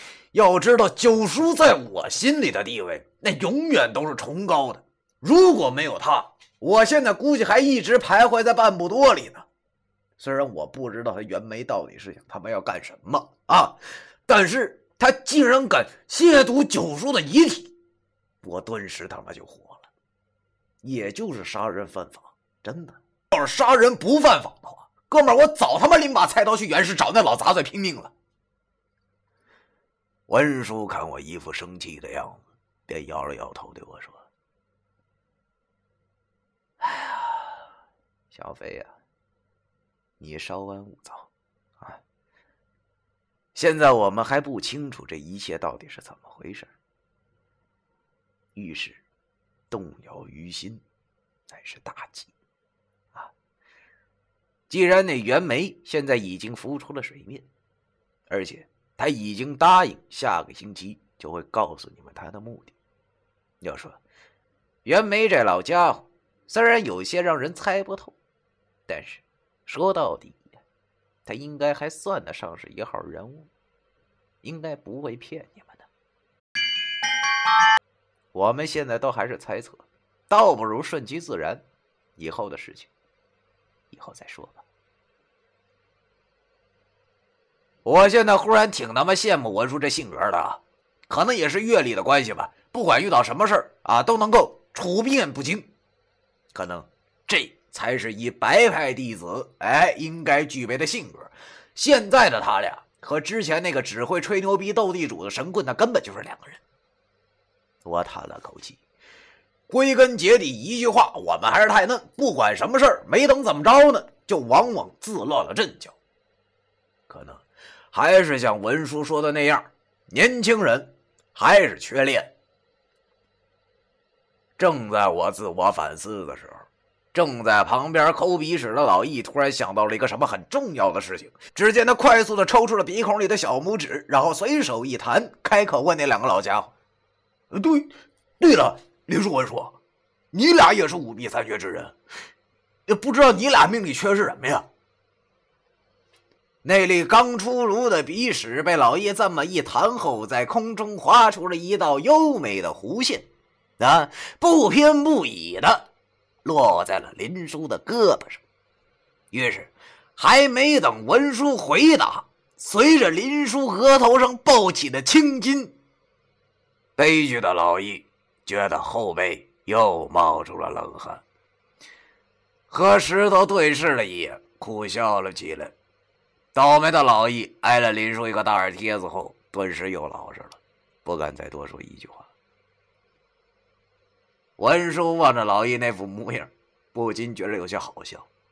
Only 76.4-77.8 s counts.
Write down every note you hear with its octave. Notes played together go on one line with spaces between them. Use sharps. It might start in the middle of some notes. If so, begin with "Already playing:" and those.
G#6 C7 D7 F#7
D#7
G#5 G6 A#6 C7 G7
C#6 G6 G#6 C7 D7
A5 C#6 D6 E6 G6 A#6
A6 C7 D7 F#7